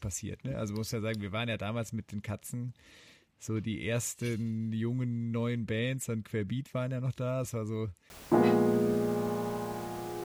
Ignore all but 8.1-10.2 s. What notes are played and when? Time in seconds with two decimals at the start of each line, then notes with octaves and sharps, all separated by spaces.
8.32 A#2 F3 G#3 B3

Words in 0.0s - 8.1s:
passiert. Ne? Also man muss ja sagen, wir waren ja damals mit den Katzen so die ersten jungen neuen Bands, dann Querbeat waren ja noch da. Es war so,